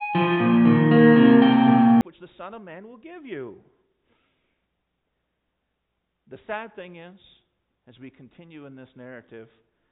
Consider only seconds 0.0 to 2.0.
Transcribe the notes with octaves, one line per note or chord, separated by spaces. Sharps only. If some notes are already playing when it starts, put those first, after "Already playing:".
Already playing: G#5
F3
A#2
D#3
A#3
C3
A#3 G5
A#2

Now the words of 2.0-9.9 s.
which the Son of Man will give you. The sad thing is, as we continue in this narrative,